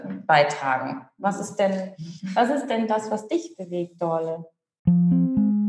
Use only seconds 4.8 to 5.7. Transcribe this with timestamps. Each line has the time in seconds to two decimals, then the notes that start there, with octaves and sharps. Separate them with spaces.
4.87 F3
5.11 C4
5.37 G#3